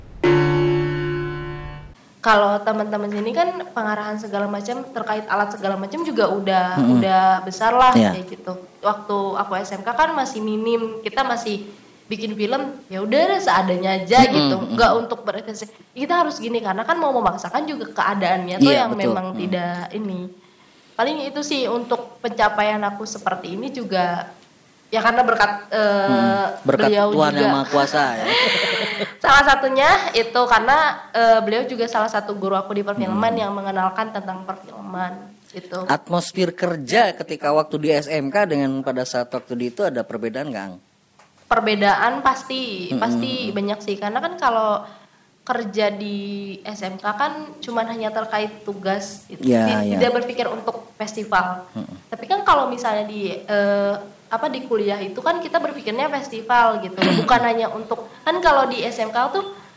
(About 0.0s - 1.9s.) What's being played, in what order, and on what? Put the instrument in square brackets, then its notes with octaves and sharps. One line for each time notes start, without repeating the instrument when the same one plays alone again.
[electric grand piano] D3 C#4 [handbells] F4